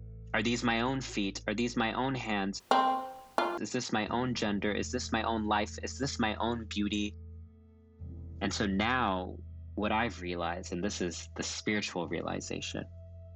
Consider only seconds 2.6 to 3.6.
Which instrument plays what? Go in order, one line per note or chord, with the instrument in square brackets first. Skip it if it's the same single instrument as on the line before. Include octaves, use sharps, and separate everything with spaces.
[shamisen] C4
F4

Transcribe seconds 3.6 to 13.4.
Is this my own gender? Is this my own life? Is this my own beauty? And so now what I've realized, and this is the spiritual realization,